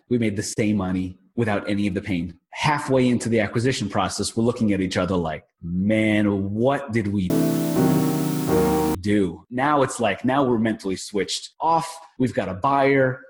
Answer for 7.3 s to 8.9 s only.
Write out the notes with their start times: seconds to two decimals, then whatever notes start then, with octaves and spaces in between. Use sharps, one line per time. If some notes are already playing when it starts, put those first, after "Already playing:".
Already playing: C3 E3 A3 D4
7.76 C3 D#3 F#3
8.47 D#2 D#3 F#3 A#3